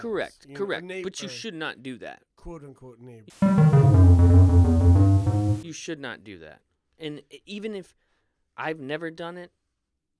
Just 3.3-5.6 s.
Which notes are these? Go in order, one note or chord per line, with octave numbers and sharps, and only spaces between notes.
G3
D#3
C#3
G#2
F#2
F2
F2
F2
F#2
F2
E2
F2
G2
G#2